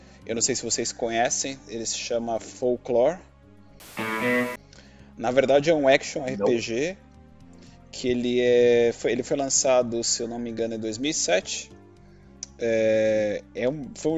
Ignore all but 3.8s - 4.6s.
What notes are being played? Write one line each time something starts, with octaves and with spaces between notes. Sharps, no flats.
A2
B2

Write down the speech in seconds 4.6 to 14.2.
Na verdade é um action RPG que ele é foi, ele foi lançado, se eu não me engano, em 2007. É, é um,